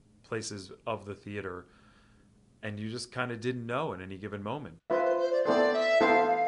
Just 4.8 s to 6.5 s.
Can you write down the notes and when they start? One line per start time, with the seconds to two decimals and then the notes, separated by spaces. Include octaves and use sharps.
4.90 F4 B4 C5 E5
5.04 C5
5.17 C5
5.32 D5
5.45 B3 E4 A4 C5 D5
5.73 E5
6.01 B3 E4 A4 C5 F5
6.28 F5